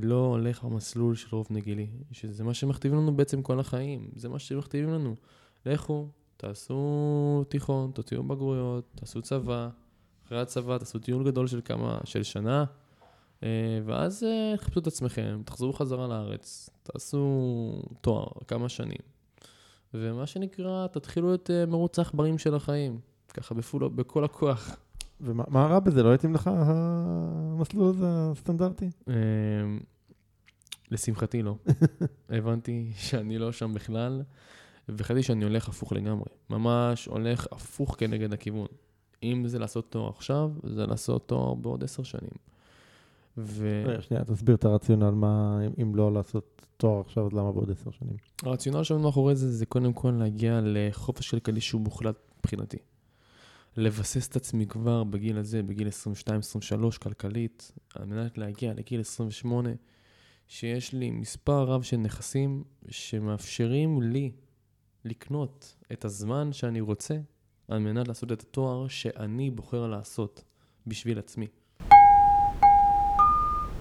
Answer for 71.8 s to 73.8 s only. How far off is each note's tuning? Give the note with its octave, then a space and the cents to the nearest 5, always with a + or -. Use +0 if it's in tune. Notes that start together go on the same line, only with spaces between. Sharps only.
G#5 -40
G#5 -45
D#6 -45